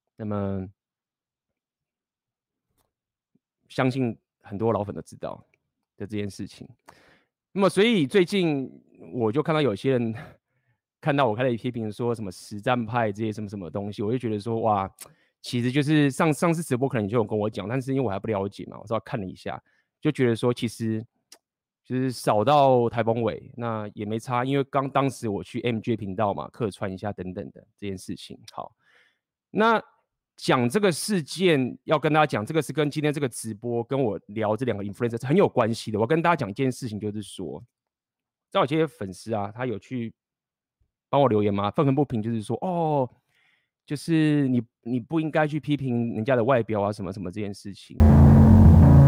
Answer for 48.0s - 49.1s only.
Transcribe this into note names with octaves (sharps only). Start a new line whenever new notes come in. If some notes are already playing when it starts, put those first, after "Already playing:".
Already playing: E2 A3
C#3
F#1
F#1
E2
C#3